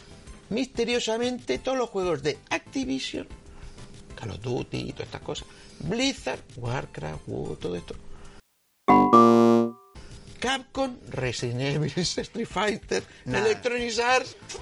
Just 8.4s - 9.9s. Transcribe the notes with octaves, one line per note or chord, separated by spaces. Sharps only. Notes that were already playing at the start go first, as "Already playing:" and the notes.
G1 G4 F#5 B5
A#2 D6